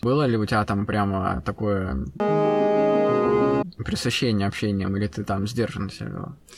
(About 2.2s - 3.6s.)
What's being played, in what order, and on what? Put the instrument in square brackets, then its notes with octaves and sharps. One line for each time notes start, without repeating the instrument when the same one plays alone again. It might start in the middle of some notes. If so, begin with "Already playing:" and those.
Already playing: [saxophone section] G#3 [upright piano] A#3
[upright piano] D#3
G4
D#4
C#4
A#3
B2
C#2
C#4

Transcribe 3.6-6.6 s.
пресыщение общением, или ты там сдержанно себя вела?